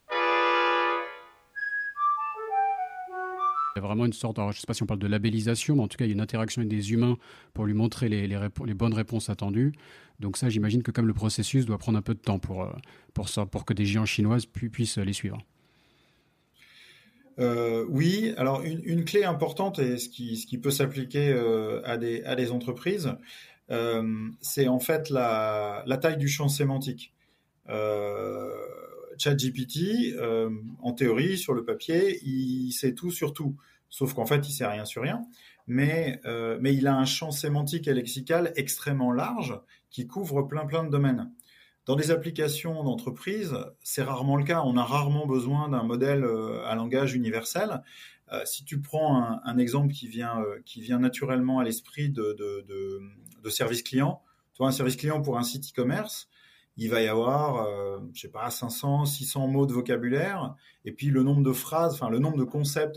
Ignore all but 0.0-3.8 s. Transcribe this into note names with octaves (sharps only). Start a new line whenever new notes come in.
C#4 F4 G#4 A4 B4 D5
G#6
D6
A5
A4
G5
F#5
F#4
D6
E6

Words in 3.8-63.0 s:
a vraiment une sorte, alors je sais pas si on parle de labellisation, mais en tout cas, il y a une interaction avec des humains pour lui montrer les, bonnes réponses attendues. Donc ça, j'imagine que comme le processus doit prendre un peu de temps pour, euh, ça, pour que des géants chinoises puissent les suivre. Euh, oui, alors une, clé importante et ce qui, peut s'appliquer euh, à, des, à des entreprises, euh, c'est en fait la, la taille du champ sémantique. Euh, ChatGPT, euh, en théorie, sur le papier, il sait tout sur tout, sauf qu'en fait, il sait rien sur rien. Mais, euh, mais il a un champ sémantique et lexical extrêmement large qui couvre plein plein de domaines. Dans des applications d'entreprise, c'est rarement le cas. On a rarement besoin d'un modèle euh, à langage universel. Euh, si tu prends un, un, exemple qui vient, euh, qui vient naturellement à l'esprit de, de, de, de, service client, tu un service client pour un site e-commerce, il va y avoir, euh, je sais pas, 500, 600 mots de vocabulaire, et puis le nombre de phrases, enfin le nombre de concepts